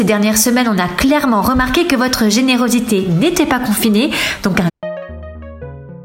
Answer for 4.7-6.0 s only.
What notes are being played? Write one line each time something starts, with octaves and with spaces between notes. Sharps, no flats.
F3 D#5
C#5
D#5
D#2
D#5
D#2
C#5
C#3 B4
F3